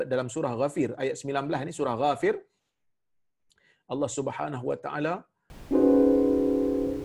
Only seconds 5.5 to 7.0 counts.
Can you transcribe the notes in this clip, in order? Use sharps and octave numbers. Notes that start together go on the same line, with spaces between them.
C#4 D#4 F#4 G#4 B4 C5